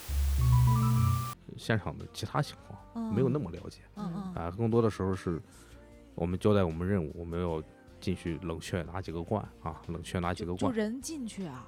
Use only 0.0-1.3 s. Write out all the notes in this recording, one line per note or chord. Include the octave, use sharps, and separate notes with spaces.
C#2
C#2
B2 C#6
B1 B5
A3 B5
D6
B2 E6
F#2 D6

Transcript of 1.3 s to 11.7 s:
现场的其他情况，嗯没有那么了解嗯嗯啊。更多的时候是我们交代我们任务，我们要进去冷却哪几个罐啊，冷却哪几个罐，就人进去啊。